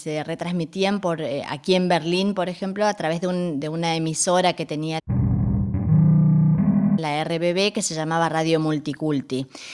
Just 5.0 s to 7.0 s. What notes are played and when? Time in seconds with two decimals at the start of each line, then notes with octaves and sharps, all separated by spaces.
5.09 E1 A1 G2 B2
5.74 F#2 A2
5.88 D#3 F#3
6.58 G3 G#3 B3